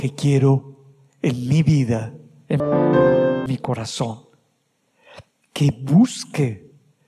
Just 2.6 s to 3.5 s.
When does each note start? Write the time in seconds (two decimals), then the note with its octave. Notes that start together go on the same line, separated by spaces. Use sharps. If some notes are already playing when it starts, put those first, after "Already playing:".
Already playing: D3 D5
2.72 F3 B3
2.93 C3 C5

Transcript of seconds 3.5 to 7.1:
mi corazón. Que busque,